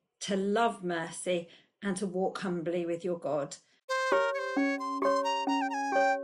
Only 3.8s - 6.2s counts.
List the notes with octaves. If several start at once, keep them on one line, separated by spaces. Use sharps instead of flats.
C5
G4 A#4 C#5
C#5
C5
C#4 C#5
C6
G4 C#5 C6
A#5
C#4 A#5
G5
A#5
G#5
G4 C#5 G5